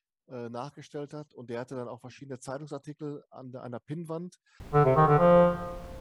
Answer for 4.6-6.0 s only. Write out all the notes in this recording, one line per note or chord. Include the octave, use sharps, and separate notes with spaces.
D3
C3
D#3
D3
F3